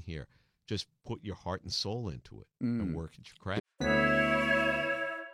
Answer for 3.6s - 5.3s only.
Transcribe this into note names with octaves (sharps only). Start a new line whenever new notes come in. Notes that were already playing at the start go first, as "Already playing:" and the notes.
D2 B3 E4 C#5 B6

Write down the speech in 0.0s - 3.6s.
here. Just put your heart and soul into it and hmm. work at your craft.